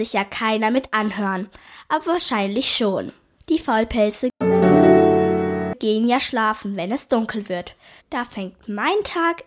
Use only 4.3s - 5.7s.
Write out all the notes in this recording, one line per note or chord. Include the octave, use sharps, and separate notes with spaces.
F#2 A4
G4
D3 F#3 A3 F#4
E4
F#4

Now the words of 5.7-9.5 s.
gehen ja schlafen, wenn es dunkel wird. Da fängt mein Tag